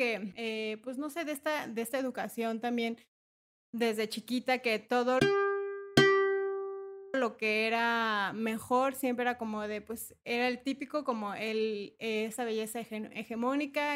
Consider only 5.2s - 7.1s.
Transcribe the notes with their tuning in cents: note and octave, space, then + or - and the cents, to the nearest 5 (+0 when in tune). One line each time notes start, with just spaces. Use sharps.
G4 +30
G4 -5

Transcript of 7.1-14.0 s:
lo que era mejor siempre era como de, pues era el típico como el, esa belleza hegemónica,